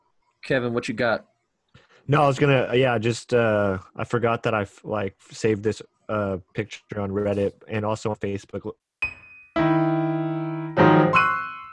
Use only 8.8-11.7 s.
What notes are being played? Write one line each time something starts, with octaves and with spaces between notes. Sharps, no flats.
D#7
D#3 E4
G#2 D#3 F3 F#3
C6 C#6 E6 F#6 D#7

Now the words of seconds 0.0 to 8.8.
Kevin, what you got? No, I was gonna. Yeah, just uh, I forgot that I like saved this uh picture on Reddit and also on Facebook.